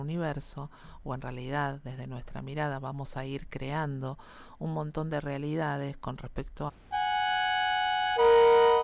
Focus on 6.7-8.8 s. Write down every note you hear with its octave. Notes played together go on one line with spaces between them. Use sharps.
F#5 G#5
A#4 D#5 F#5 B5